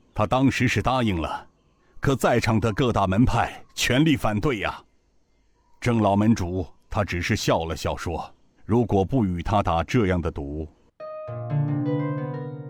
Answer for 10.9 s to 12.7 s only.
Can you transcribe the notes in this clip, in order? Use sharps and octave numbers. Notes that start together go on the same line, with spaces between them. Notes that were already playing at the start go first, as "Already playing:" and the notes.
D#5
A#2
D3
C3
B4
C5
B3
A#4